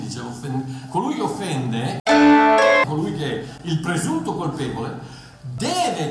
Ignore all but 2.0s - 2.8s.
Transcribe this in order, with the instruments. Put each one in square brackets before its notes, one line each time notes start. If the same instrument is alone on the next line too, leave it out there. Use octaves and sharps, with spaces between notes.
[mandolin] A3 D4 F#6 [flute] E5
[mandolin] C5 C#5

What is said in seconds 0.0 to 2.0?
dice, colui che offende,